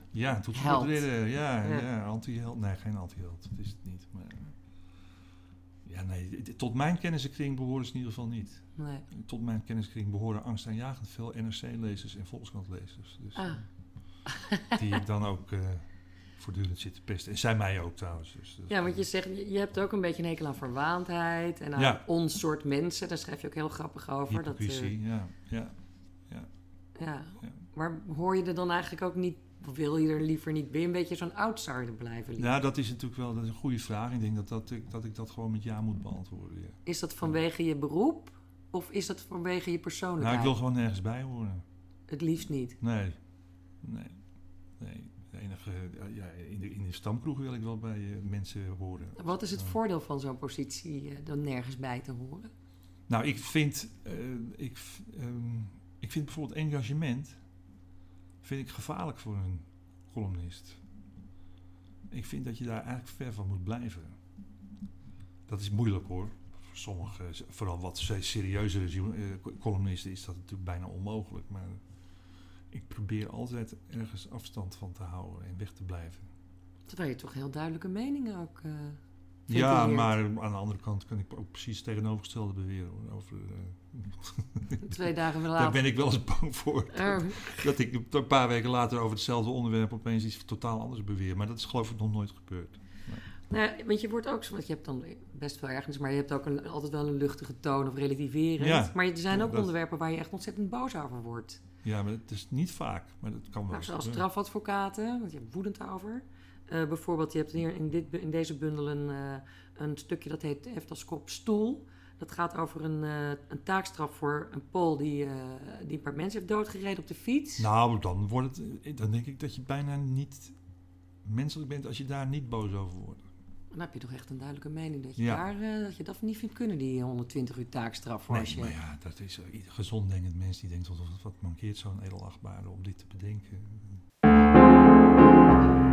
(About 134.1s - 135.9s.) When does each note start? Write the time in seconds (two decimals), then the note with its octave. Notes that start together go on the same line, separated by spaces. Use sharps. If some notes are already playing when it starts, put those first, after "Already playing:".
134.23 D2
134.54 D3 F3 G#3 C4
134.85 D2
135.17 D3 F3 G#3 C4
135.48 C2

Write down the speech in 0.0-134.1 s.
Ja, Held. toetsenbordridder. Ja, Ja. ja. anti-held. Nee, geen anti-held. Dat is het niet. Maar, ja, nee, tot mijn kennissenkring behoren ze in ieder geval niet. Nee. Tot mijn kenniskring behoren angstaanjagend veel NRC-lezers en Volkskrant-lezers. Dus Ah, die ik dan ook eh, voortdurend zit te pesten. En zij mij ook trouwens. Dus, ja, want je zegt, je hebt ook een beetje een hekel aan verwaandheid en aan Ja. ons soort mensen. Daar schrijf je ook heel grappig over. Dat, Hypocrisie, ja. ja. ja. Ja. Maar hoor je er dan eigenlijk ook niet, wil je er liever niet, ben je een beetje zo'n outsider blijven? liever? Nou, dat is natuurlijk wel dat is een goede vraag. Ik denk dat, dat, ik, dat ik dat gewoon met ja moet beantwoorden. Ja. Is dat vanwege je beroep of is dat vanwege je Nou, persoonlijkheid? ik wil gewoon nergens bij horen. Het liefst niet. Nee. Nee. Nee. De enige, ja, in, de, in de stamkroeg wil ik wel bij eh, mensen horen. Wat is het Ja. voordeel van zo'n positie eh, dan nergens bij te horen? Nou, ik vind, eh, ik, ehm, ik vind bijvoorbeeld engagement vind ik gevaarlijk voor een columnist. Ik vind dat je daar eigenlijk ver van moet blijven. Dat is moeilijk hoor. Voor sommige, vooral wat serieuzere eh, columnisten, is dat natuurlijk bijna onmogelijk. Maar ik probeer altijd ergens afstand van te houden en weg te blijven. Terwijl je toch heel duidelijke meningen ook. eh Ja, maar aan de andere kant kan ik ook precies het tegenovergestelde beweren. Over, eh, Twee dagen daar later. ben ik wel eens bang voor. Eh, Dat ik een paar weken later over hetzelfde onderwerp opeens iets totaal anders beweer. Maar dat is geloof ik nog nooit gebeurd. nou, want je wordt ook, zo- want je hebt dan best veel ergens, maar je hebt ook een, altijd wel een luchtige toon of relativerend. Ja. Maar er zijn Ja, ook dat- onderwerpen waar je echt ontzettend boos over wordt. Ja, maar het is niet vaak. Maar dat kan wel Nou, gebeuren. strafadvocaten, want je hebt woedend over. Eh, bijvoorbeeld, je hebt hier in, dit, in deze bundel een, eh, een stukje dat heet, heeft als kop stoel. Dat gaat over een, eh, een taakstraf voor een Pool die, die een paar mensen heeft doodgereden op de fiets. Nou, dan, wordt het, dan denk ik dat je bijna niet menselijk bent als je daar niet boos over wordt. Dan heb je toch echt een duidelijke mening dat je, Ja. daar, eh, dat, je dat niet vindt kunnen, die 120 uur taakstraf. Voor Nee, als je, maar ja, dat is uh, ieder gezond denkend mens die denkt, wat, wat mankeert zo'n edelachtbare om dit te bedenken.